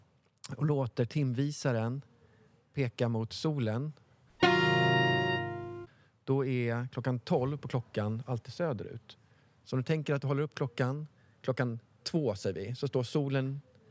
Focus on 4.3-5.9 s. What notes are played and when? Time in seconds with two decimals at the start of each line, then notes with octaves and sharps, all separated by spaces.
4.43 G#2 C3 D#3 F#3 F4 A#5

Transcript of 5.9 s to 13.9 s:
Då är klockan 12 på klockan alltid söderut. Så om du tänker att du håller upp klockan, klockan två säger vi, så står solen